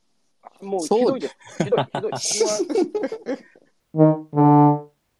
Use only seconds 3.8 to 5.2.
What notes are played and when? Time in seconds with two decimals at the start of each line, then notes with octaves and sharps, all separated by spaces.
3.96 D#3
4.34 D3